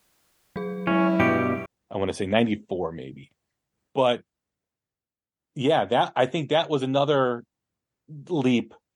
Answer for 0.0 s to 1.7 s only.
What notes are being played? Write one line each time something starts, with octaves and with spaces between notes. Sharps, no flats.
F#3 G#4
F#3 G#3 C#4 E4
G2 B2 G4 D7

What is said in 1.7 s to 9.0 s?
I want to say ninety four, maybe, but yeah, that I think that was another leap